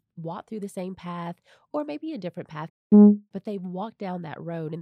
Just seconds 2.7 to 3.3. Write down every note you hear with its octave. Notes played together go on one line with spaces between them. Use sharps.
G#3